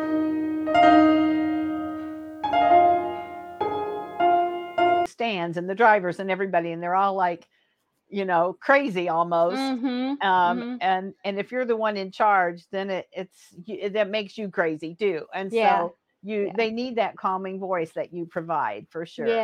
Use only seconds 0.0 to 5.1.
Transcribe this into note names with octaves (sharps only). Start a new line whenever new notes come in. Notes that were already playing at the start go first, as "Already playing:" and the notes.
Already playing: D#4 D#5
D#5
F5
D#4 D#5
G#5
F5
D#5
F4 F5
G#4 G#5
F4 F5
F4 F5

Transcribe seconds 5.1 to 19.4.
stands and the drivers and everybody, and they're all like you know, crazy almost. Mhm, Um, mhm. and and if you're the one in charge, then it, it's that makes you crazy too. And Yeah, so you yeah. they need that calming voice that you provide for sure.